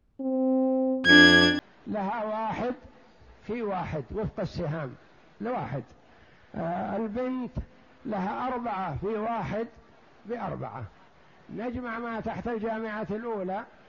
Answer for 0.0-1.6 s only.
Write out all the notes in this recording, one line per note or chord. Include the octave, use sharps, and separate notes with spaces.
C4
F2 D4 G#6